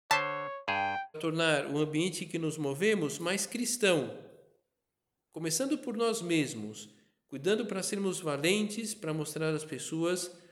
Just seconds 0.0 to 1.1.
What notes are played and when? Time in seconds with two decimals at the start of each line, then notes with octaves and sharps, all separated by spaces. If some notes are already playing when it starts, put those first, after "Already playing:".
0.11 D3 C5 C#5 A5 B6
0.68 G2 G#4 G5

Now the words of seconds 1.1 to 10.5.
tornar o ambiente que nos movemos mais cristão. Começando por nós mesmos, cuidando para sermos valentes, para mostrar às pessoas